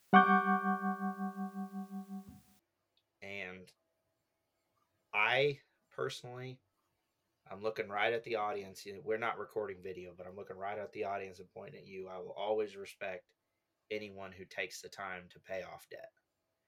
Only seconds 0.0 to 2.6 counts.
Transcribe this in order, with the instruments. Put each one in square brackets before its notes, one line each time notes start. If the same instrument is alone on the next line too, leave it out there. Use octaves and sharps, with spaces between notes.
[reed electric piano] G3 F#5 C#6 D6 G6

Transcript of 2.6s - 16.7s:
And I personally, I'm looking right at the audience. We're not recording video, but I'm looking right at the audience and pointing at you. I will always respect anyone who takes the time to pay off debt.